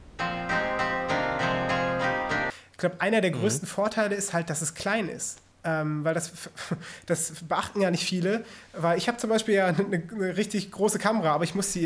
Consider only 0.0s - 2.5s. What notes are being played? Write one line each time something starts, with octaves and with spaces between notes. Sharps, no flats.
A#2 F3 C4
G#3 C4 D#4 G4
F3 C4 G4
C3 D#3 A#3 D4 F4
C3 F3 G#3 C4
F3 C4 F4 G#4
G3 A#3 D#4 G4
C3 D#3 A#3 D4 G4